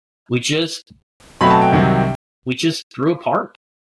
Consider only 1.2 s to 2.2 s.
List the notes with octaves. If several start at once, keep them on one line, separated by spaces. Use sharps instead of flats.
B2 F#3 A3 C4 B5
A5
G5
C2 C3 D#3 F#3 C4